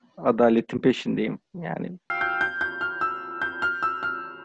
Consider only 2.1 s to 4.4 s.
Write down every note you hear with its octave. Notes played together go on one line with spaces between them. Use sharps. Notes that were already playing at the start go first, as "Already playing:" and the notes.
Already playing: F5 G5 E6 F6
G6
G6
G6
F6
E6
G6
F6
E6
F6